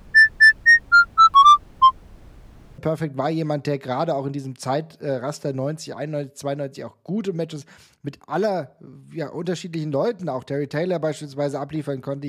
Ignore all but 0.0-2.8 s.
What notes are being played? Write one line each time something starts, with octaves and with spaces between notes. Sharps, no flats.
A6
A6
A#6
F6
E6
C#6
D6
C6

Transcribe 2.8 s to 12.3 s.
Perfect war jemand, der gerade auch in diesem Zeitraster 90, 91, 92 auch gute Matches mit aller ja, unterschiedlichen Leuten, auch Terry Taylor beispielsweise abliefern konnte.